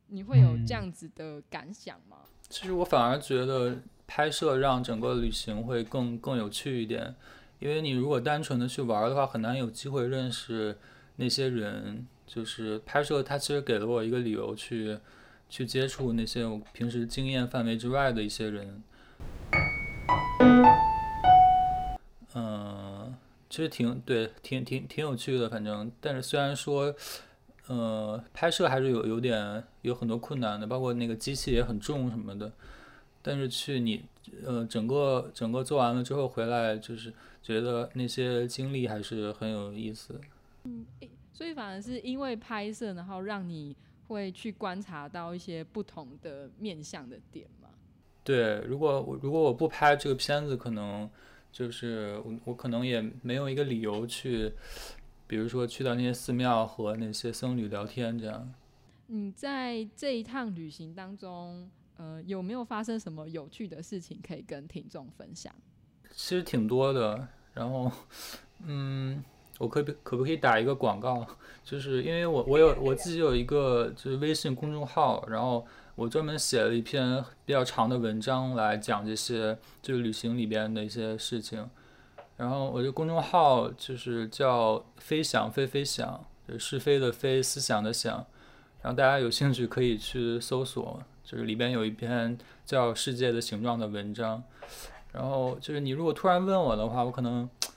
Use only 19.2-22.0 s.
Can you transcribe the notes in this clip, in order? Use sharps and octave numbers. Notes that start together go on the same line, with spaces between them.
C#7
B5
B3
A5
F#5